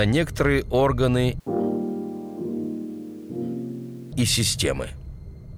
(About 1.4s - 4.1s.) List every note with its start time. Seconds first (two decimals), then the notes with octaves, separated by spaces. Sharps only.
1.46 G#2 D#3 G3 A#3 F4
2.37 G#2 D#3 G3 A#3 F4
3.29 C3 F3 A#3 C#4 F4